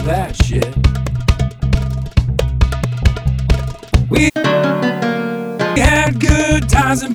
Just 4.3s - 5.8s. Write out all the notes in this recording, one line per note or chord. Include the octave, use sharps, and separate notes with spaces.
D#4
D3 F#3 A3 D4
C#4
B3
A#3
F3 G#3